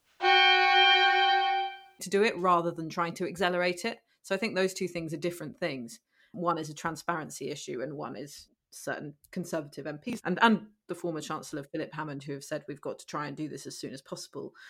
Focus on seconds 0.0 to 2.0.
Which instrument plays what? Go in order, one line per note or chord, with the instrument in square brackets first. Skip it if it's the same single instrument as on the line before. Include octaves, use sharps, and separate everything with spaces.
[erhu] F#4 [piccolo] G5